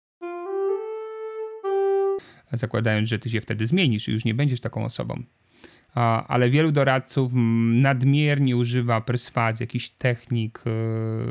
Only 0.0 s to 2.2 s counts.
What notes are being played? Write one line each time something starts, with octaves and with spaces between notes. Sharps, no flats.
F4
G4
A4
G4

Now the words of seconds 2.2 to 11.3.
zakładając, że ty się wtedy zmienisz i już nie będziesz taką osobą ale wielu doradców nadmiernie używa perswazji, jakichś technik, e,